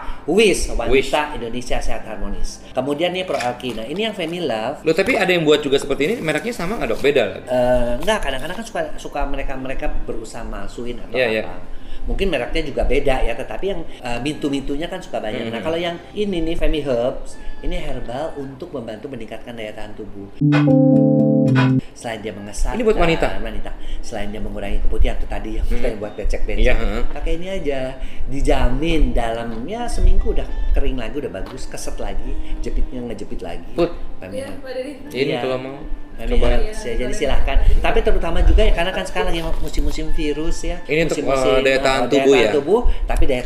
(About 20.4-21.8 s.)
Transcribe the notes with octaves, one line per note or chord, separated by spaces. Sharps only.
D3
C4
A3
A3
C3